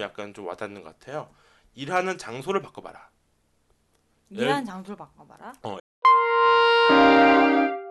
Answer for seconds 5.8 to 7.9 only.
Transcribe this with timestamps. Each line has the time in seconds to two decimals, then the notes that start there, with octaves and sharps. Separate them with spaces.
6.05 A#4 C6
6.89 C#4 D#4 G4 F5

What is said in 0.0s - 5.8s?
약간 좀 와닿는 것 같아요. 일하는 장소를 바꿔봐라. 일하는 장소를 바꿔봐라. 어,